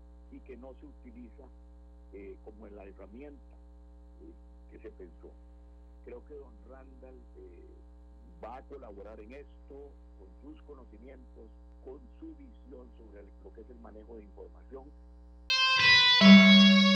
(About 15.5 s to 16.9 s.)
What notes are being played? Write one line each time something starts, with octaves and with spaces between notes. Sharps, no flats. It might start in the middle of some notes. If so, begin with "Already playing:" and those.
Already playing: C5
B4
G3 C#5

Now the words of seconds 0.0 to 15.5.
y que no se utiliza eh, como en la herramienta que se pensó. Creo que don Randall eh, va a colaborar en esto con sus conocimientos, con su visión sobre lo que es el manejo de información